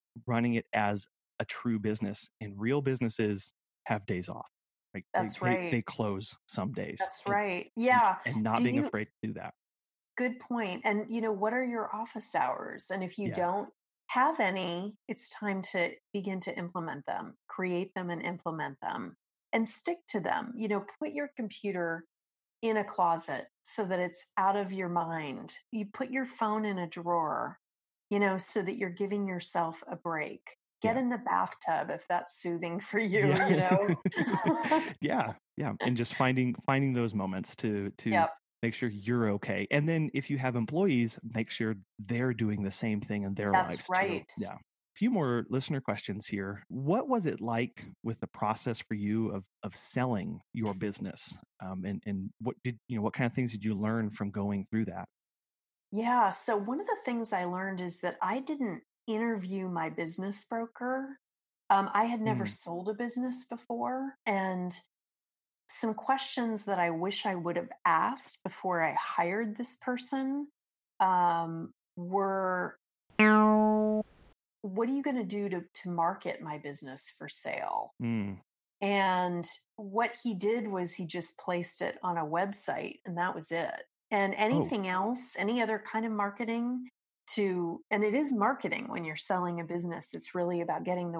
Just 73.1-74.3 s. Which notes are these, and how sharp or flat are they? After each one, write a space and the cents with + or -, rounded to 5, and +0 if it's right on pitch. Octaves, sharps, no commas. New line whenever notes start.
A3 -45